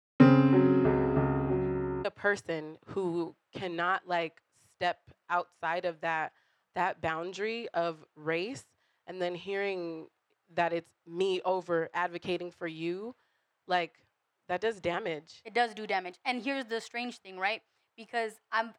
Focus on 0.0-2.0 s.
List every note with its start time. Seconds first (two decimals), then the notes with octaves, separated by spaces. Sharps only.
0.20 C#3 C4
0.53 F#3
0.85 C#2
1.16 C#2
1.49 F#3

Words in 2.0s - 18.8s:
a person who cannot like step outside of that that boundary of race, and then hearing that it's me over advocating for you, like that does damage. It does do damage. And here's the strange thing, right? because I'm